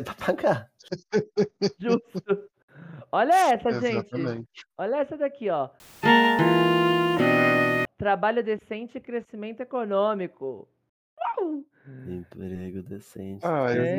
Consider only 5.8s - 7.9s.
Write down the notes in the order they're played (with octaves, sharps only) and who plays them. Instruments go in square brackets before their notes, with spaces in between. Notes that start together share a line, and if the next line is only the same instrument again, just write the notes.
[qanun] G#3 A#3 F#5 [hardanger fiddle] A#4 A5
[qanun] E3 [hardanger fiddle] F4
[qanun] B2 C4 [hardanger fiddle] D4 D#5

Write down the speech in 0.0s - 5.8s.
pra pagar. justo. Olha essa, gente. Exatamente. Olha essa daqui, ó.